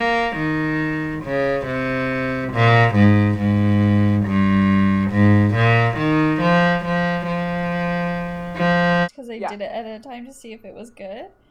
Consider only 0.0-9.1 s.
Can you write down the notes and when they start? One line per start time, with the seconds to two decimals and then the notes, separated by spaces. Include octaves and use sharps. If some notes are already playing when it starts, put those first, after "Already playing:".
Already playing: A#3
0.36 D#3
1.23 C#3
1.66 C3
2.53 A#2
2.95 G#2
3.38 G#2
4.26 G2
5.11 G#2
5.55 A#2
5.97 D#3
6.41 F3
6.85 F3
7.27 F3
8.57 F3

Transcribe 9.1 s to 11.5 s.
Because I yeah. did it at a time to see if it was good.